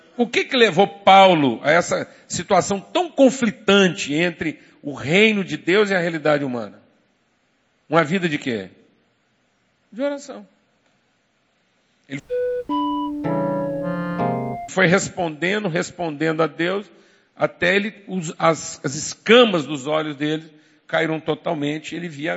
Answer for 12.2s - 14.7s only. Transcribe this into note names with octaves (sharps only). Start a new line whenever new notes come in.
B4
D4 B5
C#3 E3 G3 A4 C#5
F3
C3 G#3 A#3 F5